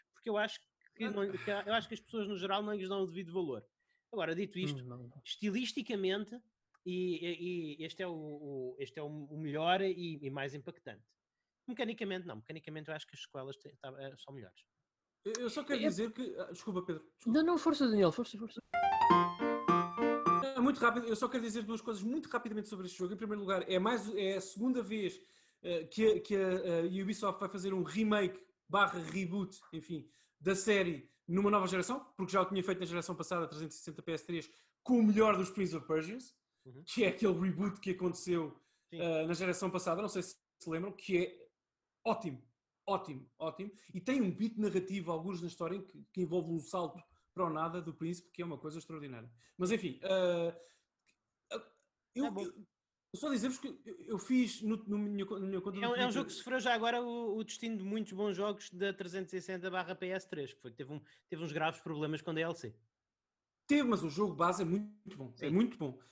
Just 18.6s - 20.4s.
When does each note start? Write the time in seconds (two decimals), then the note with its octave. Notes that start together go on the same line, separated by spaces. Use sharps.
18.74 F5
18.83 G5
18.92 A5
19.01 A#5
19.10 F3 C6
19.39 A#3 D4
19.68 F3 D6
19.97 A#3 D4
20.26 F3 D6